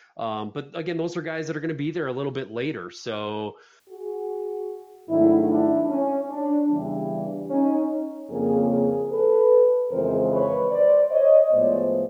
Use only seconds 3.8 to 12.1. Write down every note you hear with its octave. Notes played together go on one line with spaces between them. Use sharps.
F#4 G#4
G#2 D#3 F#3 A3 D4 E4
D4 E4
C#4
D4
E2 C#3 E3 G3
D4
C#4 D#4
F2 C#3 F3 A#3 C#4 G#4 A#4
G#4 A#4
A4 B4
F2 C#3 E3 G#3 A#4 C5
B4 C#5
C5 D5
C#5 D#5
A2 F3 G#3 B3 C5 D5